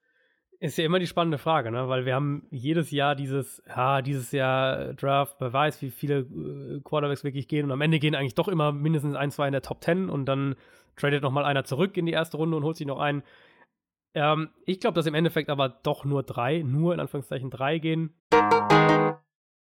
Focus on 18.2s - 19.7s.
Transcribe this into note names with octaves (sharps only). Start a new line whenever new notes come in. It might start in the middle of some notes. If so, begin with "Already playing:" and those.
G#2 A#4
A#4
D#3 G#3 B3 G#4
D#4